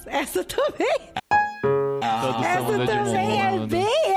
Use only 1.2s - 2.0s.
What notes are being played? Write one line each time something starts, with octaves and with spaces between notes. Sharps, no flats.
G#5
C#3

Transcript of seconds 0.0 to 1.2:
Essa também.